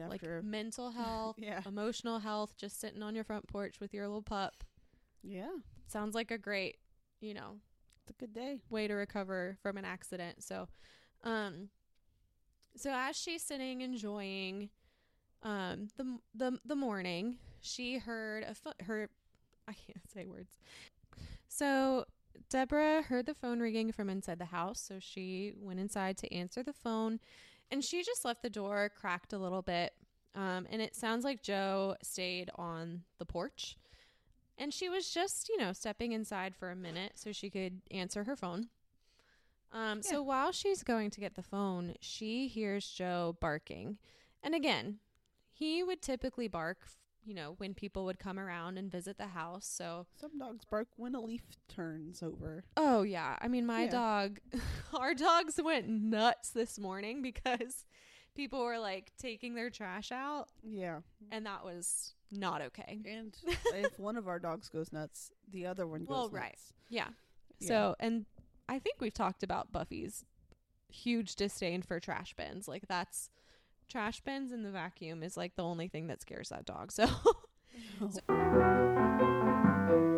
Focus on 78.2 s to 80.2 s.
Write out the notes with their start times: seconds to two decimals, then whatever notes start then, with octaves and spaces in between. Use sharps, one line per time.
78.29 E2 G4
78.40 F#4
78.52 B2 G3 B3
78.60 F#4
78.74 B2
78.96 A3 C4
79.19 B2 C5
79.41 A3
79.47 C4
79.64 G2
79.87 E3 B3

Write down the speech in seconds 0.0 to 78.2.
like after. mental health, yeah. emotional health. Just sitting on your front porch with your little pup Yeah. sounds like a great, you know, It's a good day. way to recover from an accident. So, um, so as she's sitting enjoying, um, the the the morning, she heard a fo- her, I can't say words. So Deborah heard the phone ringing from inside the house, so she went inside to answer the phone, and she just left the door cracked a little bit. Um, and it sounds like Joe stayed on the porch. And she was just, you know, stepping inside for a minute so she could answer her phone. Um, Yeah. So while she's going to get the phone, she hears Joe barking. And again, he would typically bark, you know, when people would come around and visit the house. So, Some dogs bark when a leaf turns over. oh, yeah. I mean, my Yeah. dog, our dogs went nuts this morning because people were like taking their trash out, Yeah. and that was not okay. And if one of our dogs goes nuts, the other one goes Well, right. nuts. Yeah. Yeah. So, and I think we've talked about Buffy's huge disdain for trash bins. Like that's trash bins in the vacuum is like the only thing that scares that dog. So, so